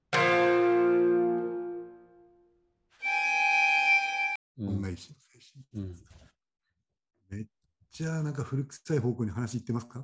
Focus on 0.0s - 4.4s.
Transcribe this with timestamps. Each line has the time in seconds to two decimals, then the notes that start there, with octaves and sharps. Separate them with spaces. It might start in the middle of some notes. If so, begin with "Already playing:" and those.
0.13 A#2 F3
3.03 G5 G#5 D7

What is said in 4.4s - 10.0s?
恩返しの精神。うんじゃあ、なんか古臭い方向に話いってますか？